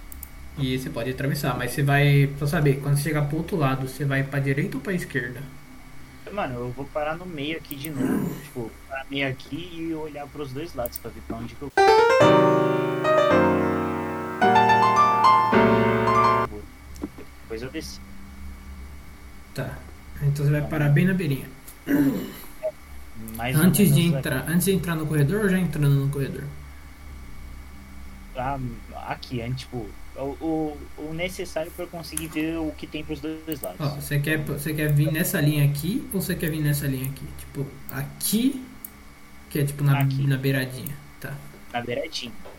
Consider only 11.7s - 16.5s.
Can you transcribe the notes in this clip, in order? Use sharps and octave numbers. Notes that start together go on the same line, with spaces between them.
G4
A4
A#4
C5
C3 D#3 F#3 D5
D#5
D5
F#2 D#3 F#3 A#3 C5
A#2 G3 A#3 F#5
A5
A5
C6
D6
C6
C2 A#2 F#3 A3
C6
D6
C6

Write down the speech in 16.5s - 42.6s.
vou. Depois eu desci. Tá. Então você vai parar bem na beirinha. Mais Antes de entrar, antes de entrar no corredor ou já entrando no corredor? Ah, aqui, tipo, o, o, o necessário eu conseguir ver o que tem pros dois lados. Ó, você quer, você quer vir nessa linha aqui ou você quer vir nessa linha aqui? Tipo, aqui, que é tipo na, Aqui. na beiradinha. Tá. na beiradinha.